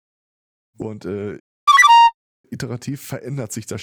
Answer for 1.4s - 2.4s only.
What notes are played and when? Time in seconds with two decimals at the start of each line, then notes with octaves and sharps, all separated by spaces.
1.68 D6
1.73 C#6
1.78 B6
1.83 D6
1.88 A#5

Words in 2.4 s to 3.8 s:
iterativ verändert sich das